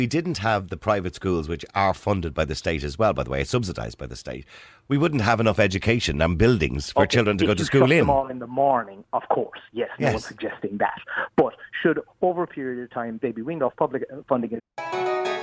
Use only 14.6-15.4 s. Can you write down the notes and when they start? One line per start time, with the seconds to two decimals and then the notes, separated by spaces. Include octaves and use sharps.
14.78 E4 G#5
14.92 F#3 A3 F#4
15.06 D#4
15.25 A3 D#4 G#5